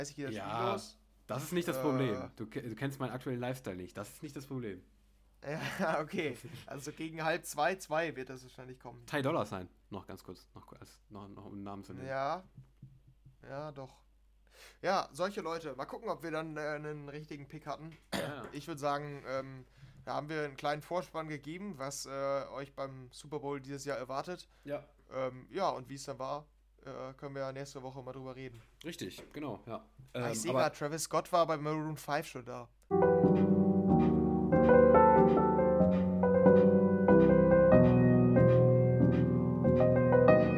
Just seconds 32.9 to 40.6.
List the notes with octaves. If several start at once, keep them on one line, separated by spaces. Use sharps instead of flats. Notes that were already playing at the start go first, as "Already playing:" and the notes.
Already playing: F#2 E3 F#4 G4
B4
G2 D#3 F#3
D#2 D#3 F#3
D#2 D#3 F#3 C5
B4
C5
A4
D#2 D#3 F#3 G4
A4
C5
F#2 F#3 D#5
B4
C5
G2 D#3 F#3 B4
C2 C3 E3 B4
C5
C5
E2 B2 F#3 D#5
E2 B2 F#3 C5
E2 C3 F#3
E2 B2 F#3 C5
D#5
C5
B4
D#2 D#3 F#3 D#5